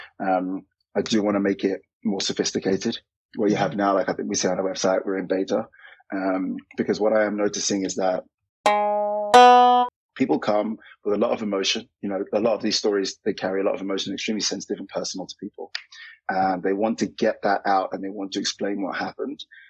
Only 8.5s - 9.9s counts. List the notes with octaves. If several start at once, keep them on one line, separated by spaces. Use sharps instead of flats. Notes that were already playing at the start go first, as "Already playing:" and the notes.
G#3
B3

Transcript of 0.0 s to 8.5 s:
Um, I do want to make it more sophisticated. What you have now, like I think we see on our website, we're in beta. Um, because what I am noticing is that